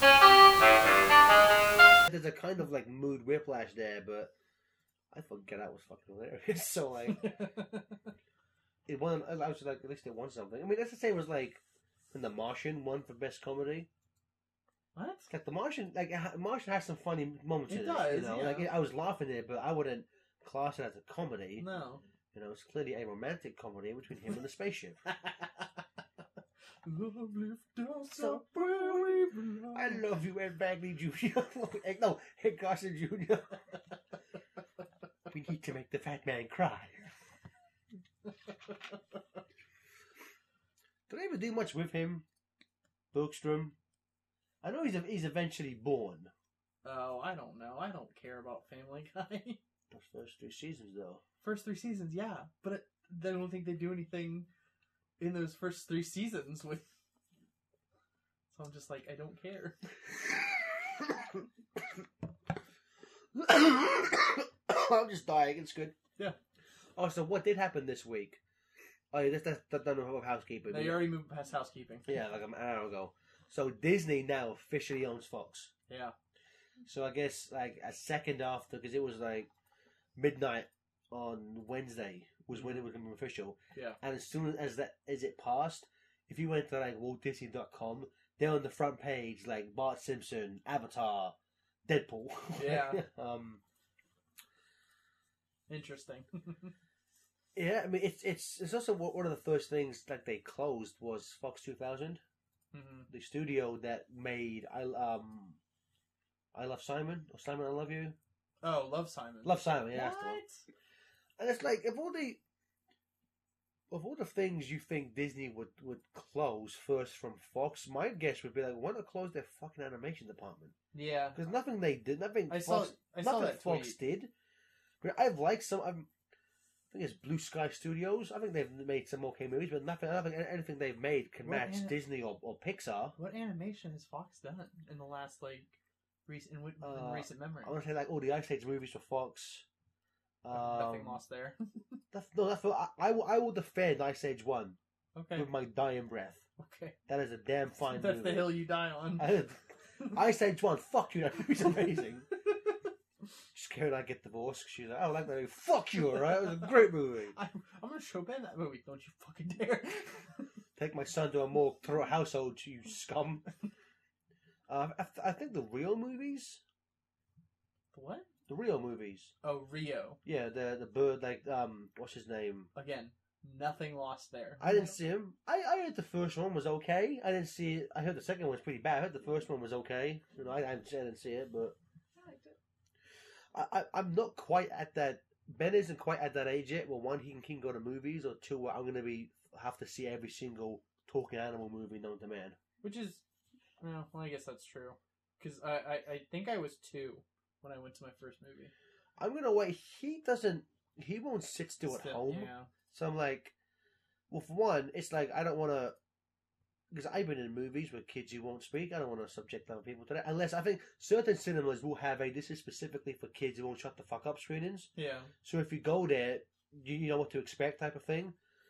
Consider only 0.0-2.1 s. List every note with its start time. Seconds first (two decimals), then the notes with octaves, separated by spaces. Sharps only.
0.03 C#4
0.21 G4
0.61 A2
0.85 G2
1.10 D4
1.29 G#3
1.49 G#3
1.79 F5